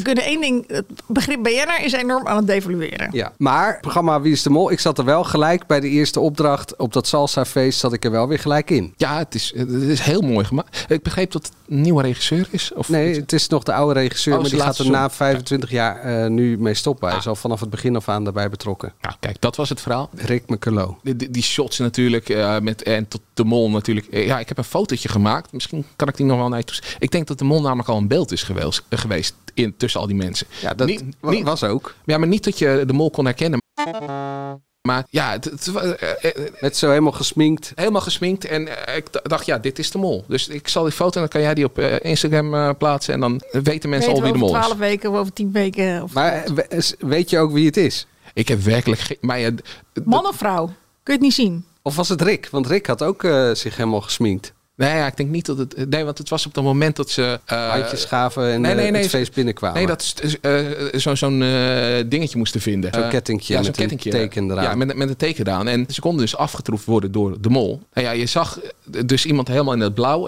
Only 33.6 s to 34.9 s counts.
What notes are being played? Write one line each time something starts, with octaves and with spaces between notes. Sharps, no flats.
D4
E3
A3
D3
C#3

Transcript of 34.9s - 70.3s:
Maar ja, het, het, eh, eh, Net zo helemaal gesminkt. helemaal gesminkt. En eh, ik dacht, ja, dit is de mol. Dus ik zal die foto en dan kan jij die op Instagram eh, plaatsen. En dan weten mensen al wie de over mol is. 12 weken of over 10 weken. Of Maar we- weet je ook wie het is? Ik heb werkelijk geen... Maar ja, man of vrouw? Kun je het niet zien? Of was het Rick? Want Rick had ook eh, zich helemaal gesminkt. Nee, ja, ik denk niet dat het... Nee, want het was op het moment dat ze... eh, Handjes gaven en nee, eh, nee, nee, het feest binnenkwamen. Nee, dat is eh, zo- zo'n eh, dingetje moesten vinden. Zo'n kettingje ja, met zo'n een kettingje. teken eraan. Ja, met, met een teken eraan. En ze konden dus afgetroefd worden door de mol. Nou ja, je zag dus iemand helemaal in het blauw.